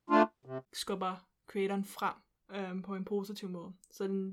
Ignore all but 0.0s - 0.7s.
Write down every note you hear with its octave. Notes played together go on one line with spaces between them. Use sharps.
A3 D4 F4
C3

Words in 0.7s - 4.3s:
skubber creatoren frem øh, på en positiv måde. Så den